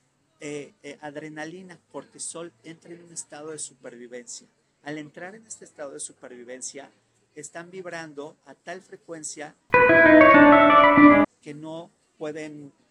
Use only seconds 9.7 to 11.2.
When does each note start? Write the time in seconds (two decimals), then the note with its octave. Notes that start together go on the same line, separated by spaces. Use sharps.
9.74 B4
9.89 E4
10.06 D#4
10.21 C#5
10.34 D4
10.52 E5
10.70 D5
10.84 B5
10.97 D4
11.11 G#3